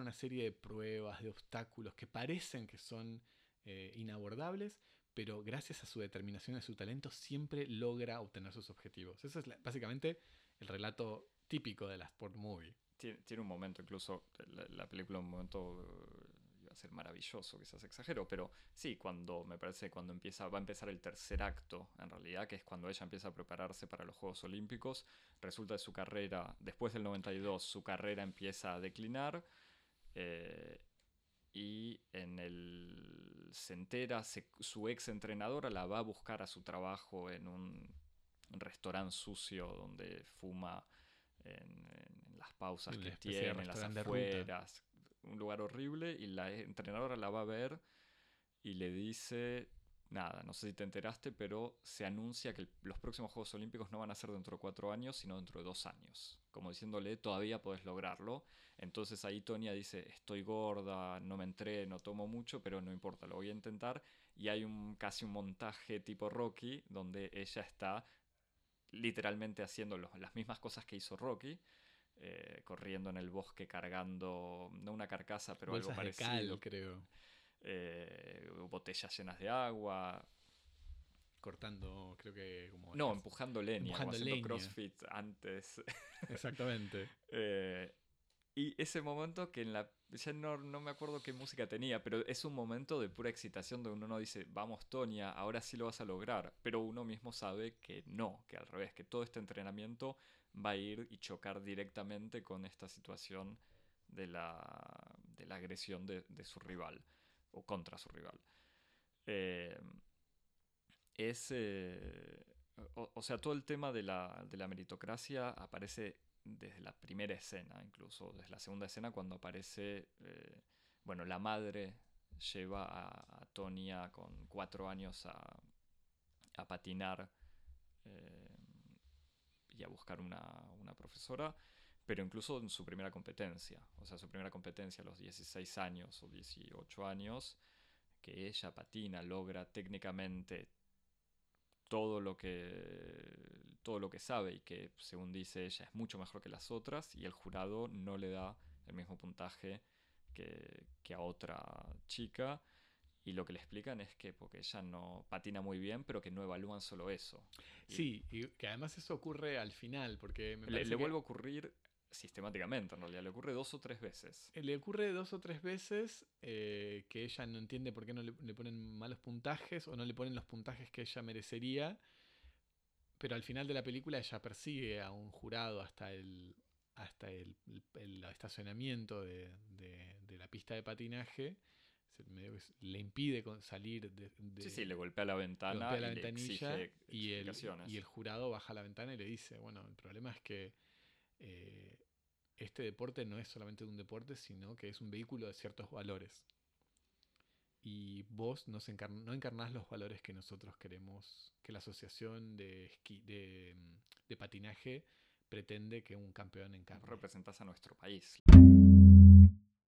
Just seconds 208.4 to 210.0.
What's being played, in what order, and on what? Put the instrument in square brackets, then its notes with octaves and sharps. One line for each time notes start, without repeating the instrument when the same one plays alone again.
[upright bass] F2 G3